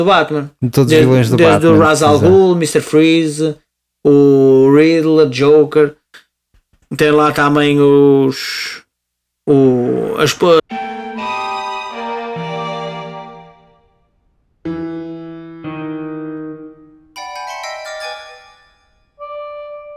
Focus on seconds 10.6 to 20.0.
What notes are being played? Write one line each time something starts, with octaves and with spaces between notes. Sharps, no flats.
A3 A#3 A4 G5
G4 D#5 A5 B5 D#6
A#3 D5 G5
E3 A#3 G4 D5
E3
D#3
D5 F#5 G5 B5
F#5 G#5 B5 G6
E5 A5 C6 C#7
D#5 G5 E6 B6 C7
D#5 G5 D6 F6 A6
B4 G5 G#5 D6 G#6 A6
D5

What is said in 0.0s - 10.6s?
Batman. todos os Desde, vilões do desde Batman. o Ra's al. Ghul, Mr. Freeze, o Riddler, Joker. Tem lá também os o, as,